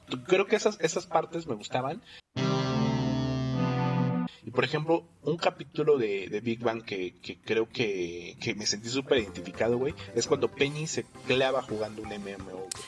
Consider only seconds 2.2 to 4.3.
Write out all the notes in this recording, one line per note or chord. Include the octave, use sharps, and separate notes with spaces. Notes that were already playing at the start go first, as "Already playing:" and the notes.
C3 D#3 G3
D2
F3 B3 D4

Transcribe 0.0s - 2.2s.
Creo que esas, esas partes me gustaban.